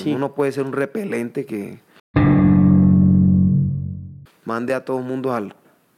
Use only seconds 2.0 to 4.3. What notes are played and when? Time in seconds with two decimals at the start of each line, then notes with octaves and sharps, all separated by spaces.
2.16 F#1 A2 D4